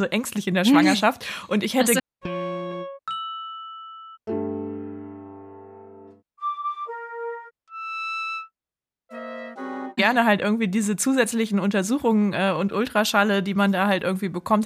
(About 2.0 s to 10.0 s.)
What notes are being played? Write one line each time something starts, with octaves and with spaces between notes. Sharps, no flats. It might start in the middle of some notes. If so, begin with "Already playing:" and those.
F3 C#5
E6 F#7
G2 G3 A3
D6
D6
A#4
E6
A#3 C5 D#5 E5
G3 C4 C#4 D#4 F#4 G#4 B4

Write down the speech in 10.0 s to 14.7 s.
gerne halt irgendwie diese zusätzlichen Untersuchungen äh, und Ultraschalle, die man da halt irgendwie bekommt,